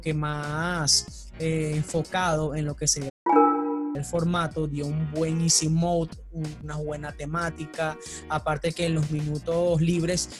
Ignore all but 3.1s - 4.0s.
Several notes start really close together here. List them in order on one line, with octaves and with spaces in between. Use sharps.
F4 G#5 D4 A#4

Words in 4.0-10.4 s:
el formato, dio un buen easy mode, una buena temática, aparte que en los minutos libres